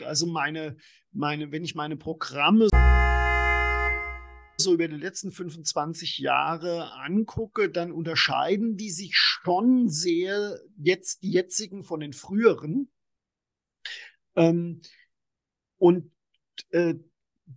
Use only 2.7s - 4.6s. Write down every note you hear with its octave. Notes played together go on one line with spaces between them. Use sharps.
B1 F4 G#4